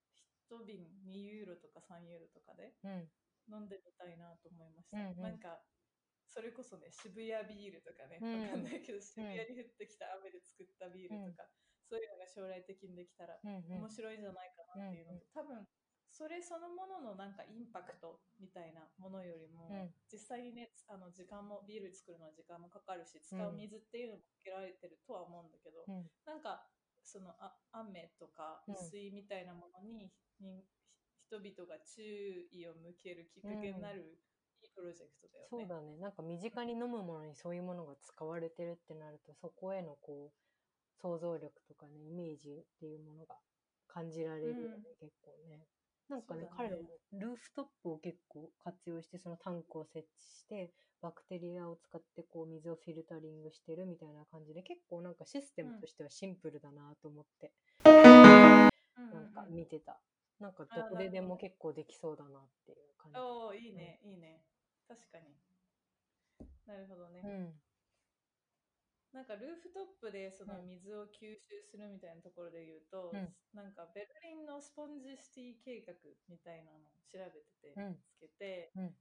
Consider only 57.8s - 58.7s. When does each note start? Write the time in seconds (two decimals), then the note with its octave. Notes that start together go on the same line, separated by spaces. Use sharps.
57.86 D#4
58.04 B3
58.24 G#3
58.44 D#4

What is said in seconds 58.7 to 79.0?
うんうんうん。なんか見てた。なんかどこででも結構できそうだなっていう感じ。おおいいね、いいね。確かに。なるほどね、うん。なんかルーフトップでそのうん水を吸収するみたいなところで言うと、うん。なんかベルリンのスポンジシティ計画みたいなのを調べててうん。見つけて、うん。